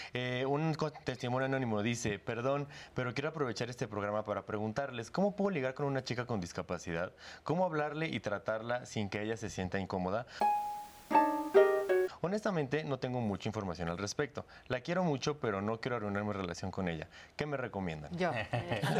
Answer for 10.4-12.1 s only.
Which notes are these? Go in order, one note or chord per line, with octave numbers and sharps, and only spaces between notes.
G#5
D4 D#4 C#5 A5
G4 G#4 A#4 D#5
F#4 C#5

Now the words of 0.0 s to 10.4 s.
Eh, un testimonio anónimo dice, perdón, pero quiero aprovechar este programa para preguntarles, ¿cómo puedo ligar con una chica con discapacidad? ¿Cómo hablarle y tratarla sin que ella se sienta incómoda?